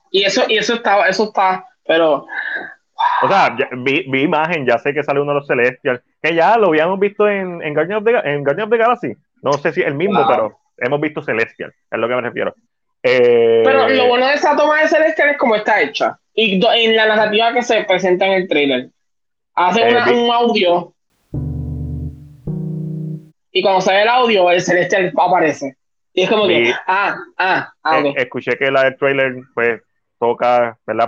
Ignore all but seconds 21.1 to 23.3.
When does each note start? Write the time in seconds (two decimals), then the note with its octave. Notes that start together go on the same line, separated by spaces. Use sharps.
21.34 D#2 B2 D3
22.47 D#3 F#3